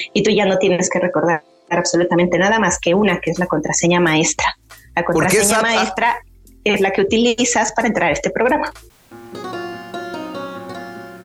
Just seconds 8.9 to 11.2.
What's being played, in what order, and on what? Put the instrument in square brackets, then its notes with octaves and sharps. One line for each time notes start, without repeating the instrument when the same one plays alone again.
[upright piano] A#2
[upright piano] F#3 [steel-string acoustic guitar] G#4
[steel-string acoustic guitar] F#4
[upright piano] A#2 [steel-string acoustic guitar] F4
[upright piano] A#2
[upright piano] F#3 [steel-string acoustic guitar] F4
[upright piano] C4 [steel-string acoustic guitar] D#4
[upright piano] F#3 [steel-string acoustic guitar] C#4
[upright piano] A#2
[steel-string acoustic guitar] F#4
[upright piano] A#2 [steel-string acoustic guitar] F4
[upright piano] F#3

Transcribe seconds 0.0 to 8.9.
y tú ya no tienes que recordar absolutamente nada más que una, que es la contraseña maestra. La contraseña maestra es la que utilizas para entrar a este programa.